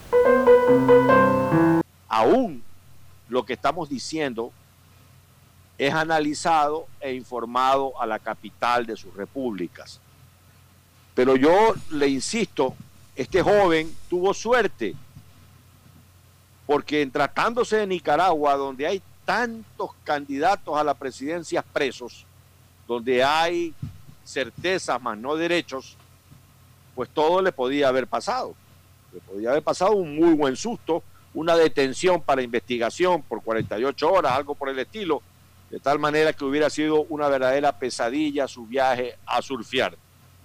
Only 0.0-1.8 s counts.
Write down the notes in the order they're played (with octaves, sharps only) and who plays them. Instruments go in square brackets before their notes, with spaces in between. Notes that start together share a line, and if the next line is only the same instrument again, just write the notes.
[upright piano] B4
B3 C5
B4
C3 B4
B4
G2 C5
E3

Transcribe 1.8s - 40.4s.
aún lo que estamos diciendo, es analizado e informado a la capital de sus repúblicas. Pero yo le insisto, este joven tuvo suerte, porque en tratándose de Nicaragua, donde hay tantos candidatos a la presidencia presos, donde hay certezas más no derechos, pues todo le podía haber pasado. Le podía haber pasado un muy buen susto, una detención para investigación por 48 horas, algo por el estilo, de tal manera que hubiera sido una verdadera pesadilla su viaje a surfear.